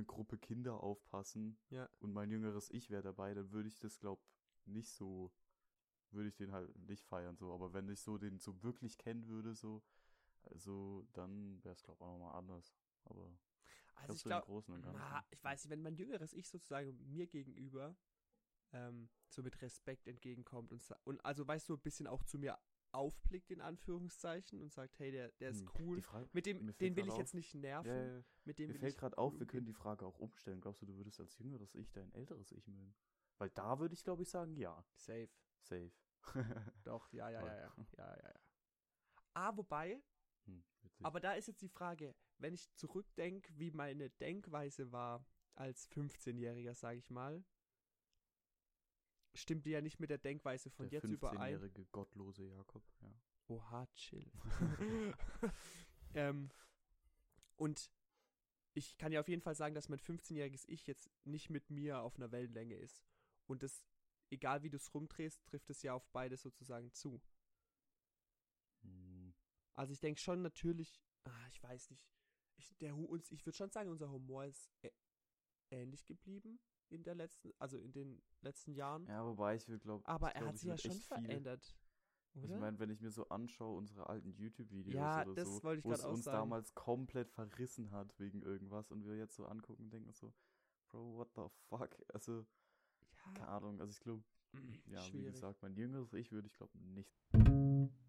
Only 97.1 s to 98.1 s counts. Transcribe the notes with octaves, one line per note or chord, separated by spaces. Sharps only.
A2
D3
C#3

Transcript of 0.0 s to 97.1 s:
Gruppe Kinder aufpassen Ja. und mein jüngeres Ich wäre dabei, dann würde ich das, glaub, nicht so, würde ich den halt nicht feiern, so, aber wenn ich so den so wirklich kennen würde, so, also, dann wäre es, glaub, auch nochmal anders, aber also ich glaube, ich weiß nicht, wenn mein jüngeres Ich sozusagen mir gegenüber ähm, so mit Respekt entgegenkommt und, und also weißt du, ein bisschen auch zu mir aufblickt, in Anführungszeichen, und sagt, hey, der, der ist Hm, cool. Frage, Mit dem, den will ich jetzt auf- nicht nerven. ja, ja, Mit dem Mir fällt gerade auf, wir können die Frage auch umstellen. Glaubst du, du würdest als jüngeres Ich dein älteres Ich mögen? Weil da würde ich, glaube ich, sagen, ja. Safe. Safe. Doch, ja, ja, ja, ja. Ja, ja, ja. Ah, wobei, hm. Aber da ist jetzt die Frage, wenn ich zurückdenke, wie meine Denkweise war als 15-Jähriger, sage ich mal, stimmt die ja nicht mit der Denkweise von der jetzt überein. 15-jährige gottlose Jakob, ja. Oha, chill. ähm, und ich kann ja auf jeden Fall sagen, dass mein 15-jähriges Ich jetzt nicht mit mir auf einer Wellenlänge ist. Und das, egal wie du es rumdrehst, trifft es ja auf beide sozusagen zu. Hm, Also ich denke schon natürlich, ah, ich weiß nicht, ich, der uns, ich würde schon sagen, unser Humor ist ähnlich geblieben in der letzten, also in den letzten Jahren. Ja, wobei ich glaube, aber ich er glaub, hat ich sich ja schon verändert. Oder? Ich meine, wenn ich mir so anschaue, unsere alten YouTube-Videos Ja, oder so, wo es uns sagen. damals komplett verrissen hat wegen irgendwas und wir jetzt so angucken und denken so, Bro, what the fuck? Also, keine ja, Ahnung, also ich glaube, ja, wie schwierig. gesagt, mein jüngeres Ich würde ich glaube nicht